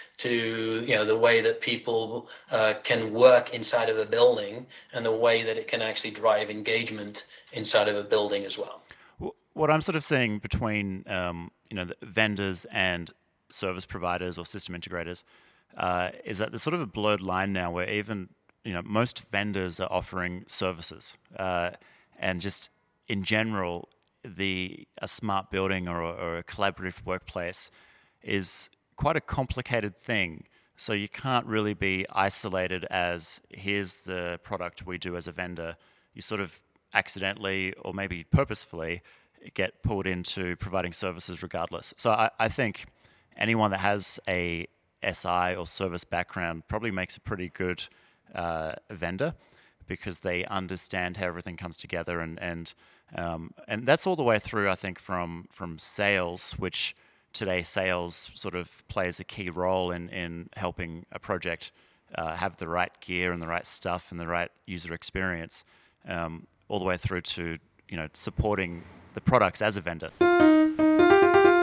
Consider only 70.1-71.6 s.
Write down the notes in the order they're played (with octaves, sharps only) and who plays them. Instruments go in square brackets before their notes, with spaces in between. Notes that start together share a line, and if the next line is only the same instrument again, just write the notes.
[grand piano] F4
D#4
D#4
F4
G4
F4
G4
F4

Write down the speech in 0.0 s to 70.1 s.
to you know the way that people uh, can work inside of a building and the way that it can actually drive engagement inside of a building as well. What i'm sort of seeing between um, you know vendors and service providers or system integrators uh, is that there's sort of a blurred line now where even you know most vendors are offering services uh, and just in general the a smart building or, or a collaborative workplace is quite a complicated thing. So you can't really be isolated as here's the product we do as a vendor. You sort of accidentally or maybe purposefully get pulled into providing services regardless. So I, I think anyone that has a SI or service background probably makes a pretty good uh, vendor because they understand how everything comes together and and um, and that's all the way through. I think from from sales, which today sales sort of plays a key role in in helping a project uh, have the right gear and the right stuff and the right user experience, um, all the way through to you know supporting the products as a vendor.